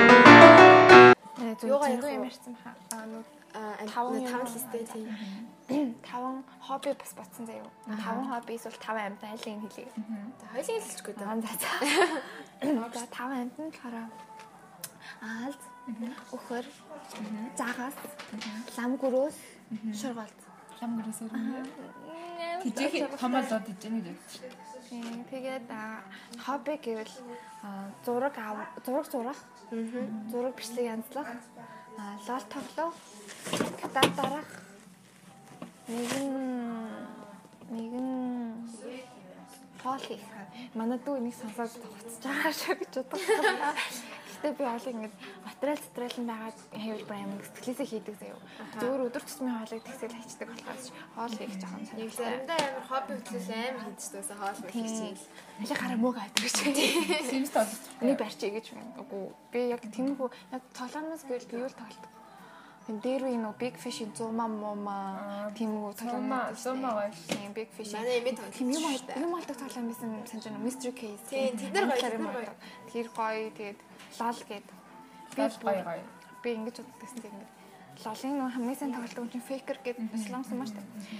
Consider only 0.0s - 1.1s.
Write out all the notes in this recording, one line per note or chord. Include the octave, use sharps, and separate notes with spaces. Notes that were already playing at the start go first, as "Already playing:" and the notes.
Already playing: E2 D3 G3 A#3
B3
A#1 A#2 D4
E4
F#4
B2 F#4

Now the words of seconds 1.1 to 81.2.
30. юугаа Юугаа юм ярьсан баха? Аа Аа Таван таван листэй тийм. таван хобби бас батсан заяа. Таван хоббис бол таван амьд айлын хэлээ. За хоёулын хэлчихгүй дээ. За за. Таван амьд нь болохоор аалз, өхөр, загас, лам гөрөөс, шургалз. лам гэрээс өргөн Амар Тижээ том болоод ижэний гэж. Тийм. Тэгээд хобби гэвэл зураг зураг зурах. Зураг бичлэг янзлах. Лол тоглох. Гитар дарах. Нэгэн нэгэн хоол хийх. Манай дүү энийг сонсоод хуцаж байгаа шүү гэж бодлоо. Гэтэ би хоолыг ингэж материал материал нь байгаа хэвлбэр амин сэтгэлээсээ хийдэг заяа. Зөвөр өдөр тутмын хоолыг тэгсэл хайчдаг болохоос хоол хийх жоохон сонирхолтой. Заримдаа амар хобби хөтлөл амар хийдчихсэн хоол хийх чинь. Али гараа мөг авдаг гэж. Симс тоглож. Энийг барьчих гэж байна. Үгүй би яг тэмхүү яг тоглоомноос гэвэл би юу л тоглодог. Тэн дээр үе нөө Big Fish-ийн зума мума тиймүү тоглоом. Зума гоё. Тийм Big Fish. Манай эмээ тоглоом. Тийм юм юм болдог тоглоом байсан санаж байна. Mystery Case. Тийм тэд нар гоё. Тэр гоё тэгээд лал гээд би гоё гоё. Би ингэж боддогсэн тийм ингээд лолын нөө хамгийн сайн тоглодог юм чинь фейкер гэдэг сломсон маш та.